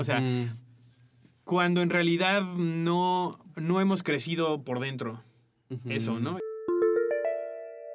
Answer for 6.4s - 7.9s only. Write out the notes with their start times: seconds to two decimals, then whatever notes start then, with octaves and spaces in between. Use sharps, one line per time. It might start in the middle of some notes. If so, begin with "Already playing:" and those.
Already playing: A4
6.68 F4
6.82 A4
6.96 A#4
7.11 D5
7.25 E5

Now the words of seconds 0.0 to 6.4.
O sea, cuando en realidad no, no hemos crecido por dentro. Eso, ¿no?